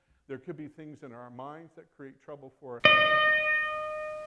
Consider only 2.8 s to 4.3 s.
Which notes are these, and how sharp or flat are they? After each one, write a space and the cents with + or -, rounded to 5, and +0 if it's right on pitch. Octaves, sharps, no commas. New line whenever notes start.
D#5 -25